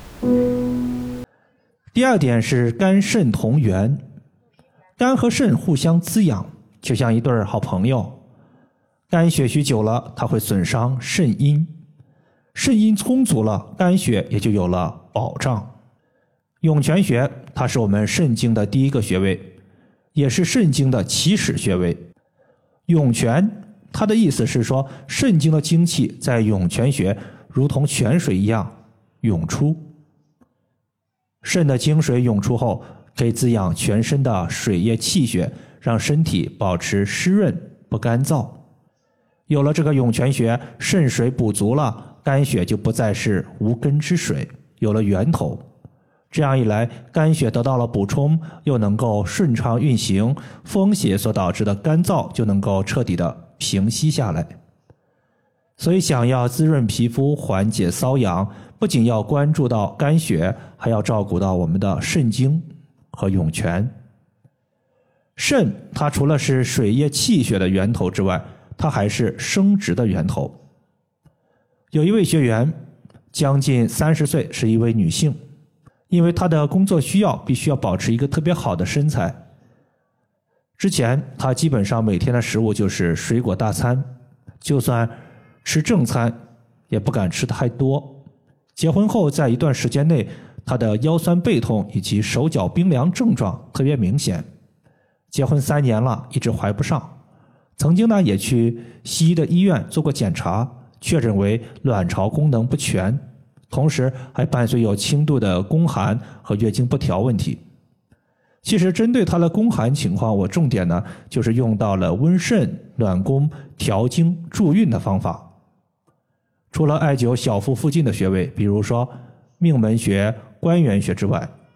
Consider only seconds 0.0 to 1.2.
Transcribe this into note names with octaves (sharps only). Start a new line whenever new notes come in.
E2 B2 B3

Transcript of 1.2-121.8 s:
第二点是肝肾同源。肝和肾互相滋养，就像一对好朋友。肝血虚久了，它会损伤肾阴；肾阴充足了，肝血也就有了保障。涌泉穴，它是我们肾经的第一个穴位，也是肾经的起始穴位。涌泉，它的意思是说，肾经的精气在涌泉穴如同泉水一样涌出。肾的精水涌出后。可以滋养全身的水液气血，让身体保持湿润不干燥。有了这个涌泉穴，肾水补足了，肝血就不再是无根之水，有了源头。这样一来，肝血得到了补充，又能够顺畅运行，风邪所导致的干燥就能够彻底的平息下来。所以，想要滋润皮肤、缓解瘙痒，不仅要关注到肝血，还要照顾到我们的肾经。和涌泉，肾它除了是水液气血的源头之外，它还是生殖的源头。有一位学员，将近三十岁，是一位女性，因为她的工作需要，必须要保持一个特别好的身材。之前她基本上每天的食物就是水果大餐，就算吃正餐，也不敢吃太多。结婚后，在一段时间内。他的腰酸背痛以及手脚冰凉症状特别明显，结婚三年了一直怀不上，曾经呢也去西医的医院做过检查，确诊为卵巢功能不全，同时还伴随有轻度的宫寒和月经不调问题。其实针对他的宫寒情况，我重点呢就是用到了温肾暖宫、调经助孕的方法。除了艾灸小腹附近的穴位，比如说命门穴、关元穴之外，